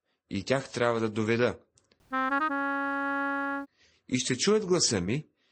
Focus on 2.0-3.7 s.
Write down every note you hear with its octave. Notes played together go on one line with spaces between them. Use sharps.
C4
C#4
D#4
C#4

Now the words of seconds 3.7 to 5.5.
И ще чуят гласа ми,